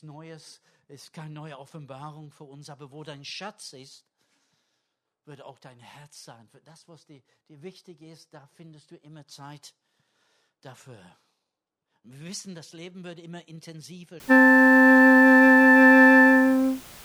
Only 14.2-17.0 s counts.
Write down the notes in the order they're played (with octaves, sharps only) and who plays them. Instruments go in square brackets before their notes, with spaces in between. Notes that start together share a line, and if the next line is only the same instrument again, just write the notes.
[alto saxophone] C4 [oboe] A5